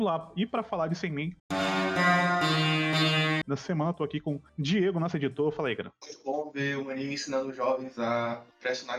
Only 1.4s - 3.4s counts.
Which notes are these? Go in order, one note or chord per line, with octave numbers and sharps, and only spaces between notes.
F#2
F3
D#3
D#3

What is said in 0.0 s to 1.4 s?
lá, e para falar disso em mim,